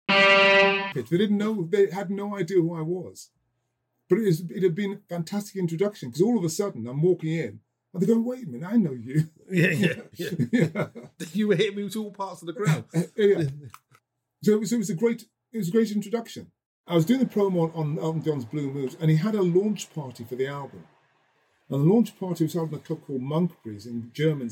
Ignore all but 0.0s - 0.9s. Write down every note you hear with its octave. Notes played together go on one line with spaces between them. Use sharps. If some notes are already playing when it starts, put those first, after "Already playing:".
G3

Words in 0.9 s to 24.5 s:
pitch. They didn't know, they had no idea who I was. But it, was, it had been a fantastic introduction because all of a sudden I'm walking in and they're going, wait a minute, I know you. Yeah, yeah, yeah. yeah. You were hitting me with all parts of the ground. yeah. So it, was, it was a great, it was a great introduction. I was doing the promo on, on Elton John's Blue Moves and he had a launch party for the album. And the launch party was held in a club called Monkberry's in Jermyn